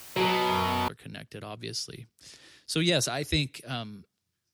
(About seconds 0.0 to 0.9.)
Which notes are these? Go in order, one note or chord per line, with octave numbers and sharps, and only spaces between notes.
B2 F#3
F#2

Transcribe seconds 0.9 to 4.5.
are connected, obviously. So yes, I think um,